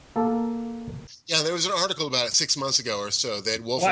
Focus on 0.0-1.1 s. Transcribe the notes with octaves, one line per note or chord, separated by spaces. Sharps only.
A#3 A4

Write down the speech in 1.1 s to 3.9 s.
Yeah, there was an article about it six months ago or so that Wolf Well,